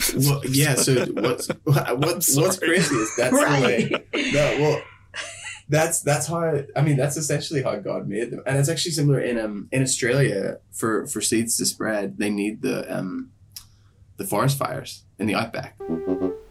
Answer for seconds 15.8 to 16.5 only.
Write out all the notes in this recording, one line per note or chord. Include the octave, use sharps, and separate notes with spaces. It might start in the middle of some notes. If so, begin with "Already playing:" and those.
Already playing: G4
E2
F#2
F#2
A4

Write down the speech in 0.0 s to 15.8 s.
Well, yeah. So what's what, what's crazy is that's Right. the way. No, well, that's that's how I, I mean that's essentially how God made them, and it's actually similar in um in Australia for for seeds to spread they need the um the forest fires in the outback.